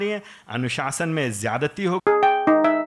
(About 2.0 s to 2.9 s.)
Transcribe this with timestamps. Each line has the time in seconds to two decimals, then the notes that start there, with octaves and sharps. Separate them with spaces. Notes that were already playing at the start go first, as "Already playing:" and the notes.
2.07 G#4
2.23 G5
2.47 D#4
2.64 E5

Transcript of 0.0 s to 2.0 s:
रही है। अनुशासन में ज्यादती हो